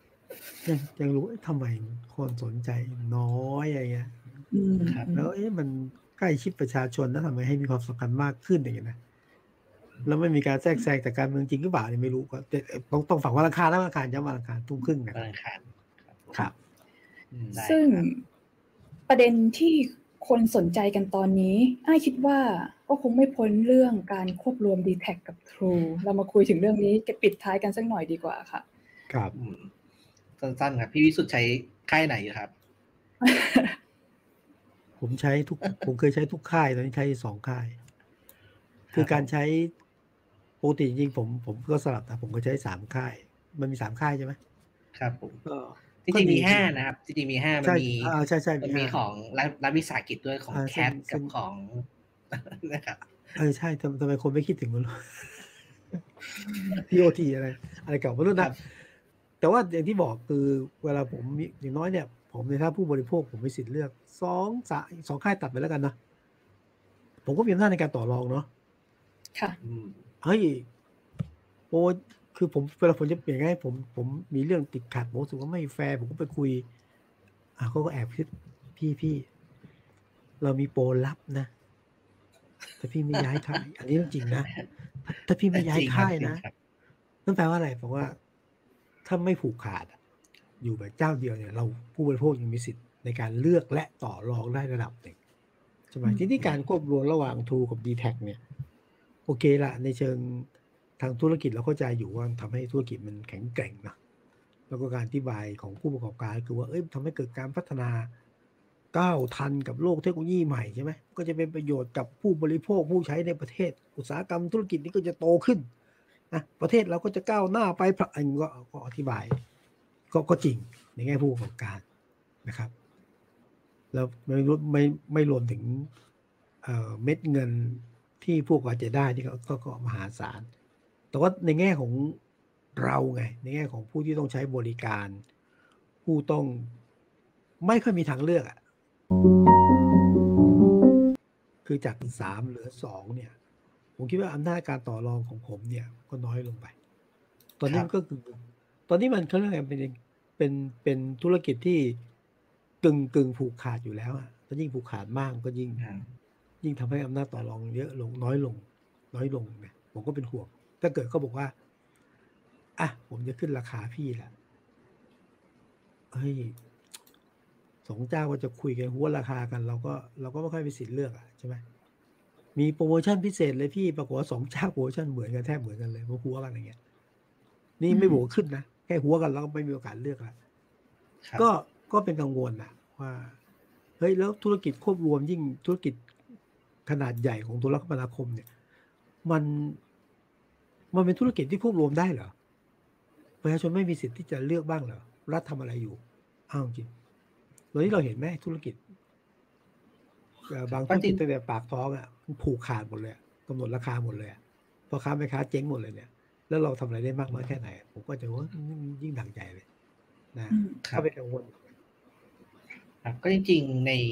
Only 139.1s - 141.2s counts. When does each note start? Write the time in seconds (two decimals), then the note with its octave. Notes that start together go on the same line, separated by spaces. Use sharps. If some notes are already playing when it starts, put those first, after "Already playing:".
Already playing: F#2
139.24 F#3
139.46 F#2 A#5
139.69 C4
139.92 F#2
140.15 F#3
140.37 A#1
140.60 G3
140.82 C4